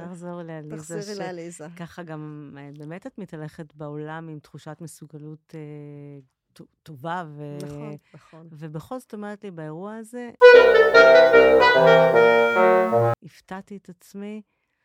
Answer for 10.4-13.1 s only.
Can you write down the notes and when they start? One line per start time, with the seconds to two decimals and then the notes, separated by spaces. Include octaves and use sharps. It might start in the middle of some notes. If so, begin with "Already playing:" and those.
10.42 B4
10.53 C2 A#4
10.74 A4
10.94 C3 E3 A#4
11.13 B4
11.33 C2 A#4
11.60 B4
11.74 C3 E3
11.86 A#4
12.13 A#2 A#4
12.53 F#3 A3
12.93 A#2